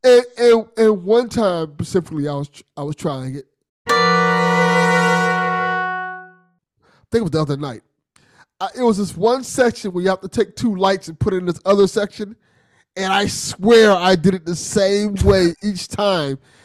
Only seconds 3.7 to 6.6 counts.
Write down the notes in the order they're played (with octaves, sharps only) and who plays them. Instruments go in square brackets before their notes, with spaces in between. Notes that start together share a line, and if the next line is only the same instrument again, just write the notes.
[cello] F3 B4 [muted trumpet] F#4 [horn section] A#4 [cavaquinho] D5